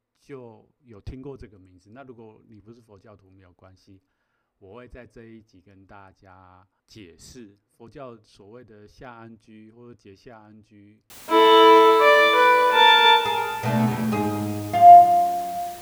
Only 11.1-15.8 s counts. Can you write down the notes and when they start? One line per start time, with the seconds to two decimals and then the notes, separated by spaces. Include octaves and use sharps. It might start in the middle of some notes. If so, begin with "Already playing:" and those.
11.29 E4 A4
12.00 D5
12.35 B4
12.72 A#4 A5
13.25 G#4
13.63 B2 A3 D4
13.87 F2 C#3
14.12 G#2 G#4
14.73 F#2 F4 F5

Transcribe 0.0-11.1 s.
就有听过这个名字。那如果你不是佛教徒，没有关系。我会在这一集跟大家解释佛教所谓的夏安居或者结夏安居。